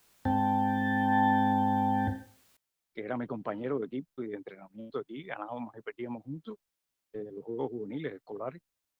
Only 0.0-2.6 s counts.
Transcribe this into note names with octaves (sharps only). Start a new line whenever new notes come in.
G#2 C4 G5 A5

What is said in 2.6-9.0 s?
que era mi compañero de equipo y de entrenamiento aquí, ganábamos y perdíamos juntos en los Juegos Juveniles Escolares,